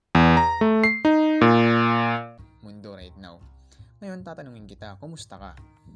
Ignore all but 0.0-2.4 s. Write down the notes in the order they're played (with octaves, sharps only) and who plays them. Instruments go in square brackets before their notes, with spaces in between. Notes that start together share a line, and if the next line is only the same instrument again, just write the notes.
[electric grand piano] E2
A#5
A3
C7
D#4
A#2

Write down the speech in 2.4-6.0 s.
mundo right now. Ngayon, tatanungin kita, kumusta ka? ba?